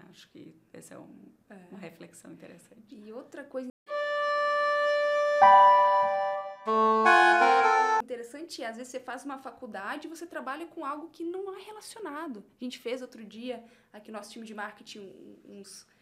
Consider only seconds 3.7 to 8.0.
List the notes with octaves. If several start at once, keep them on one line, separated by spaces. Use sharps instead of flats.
D5
G5 B5
A3
F4 F#5 G#5
C4 A#4
A4